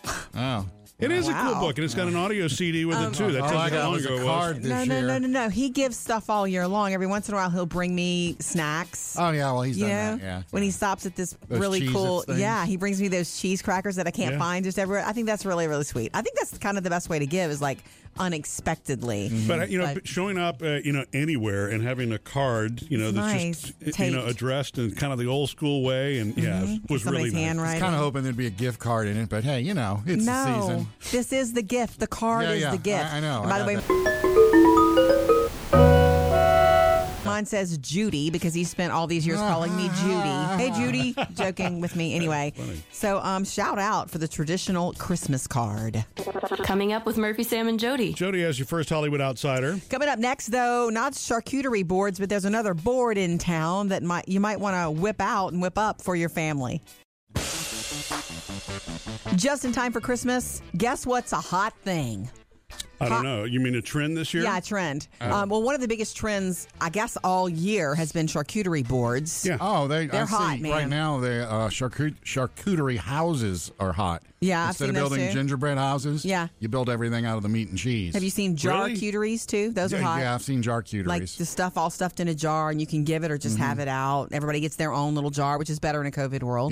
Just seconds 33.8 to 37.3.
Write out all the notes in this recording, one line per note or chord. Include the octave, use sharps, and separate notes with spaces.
F#4
D#5
F#4
A4
E4
F4
D#6
C5
C#5
A#4
E2 D#3 B3 F#4 B4 C#5
F#4 E5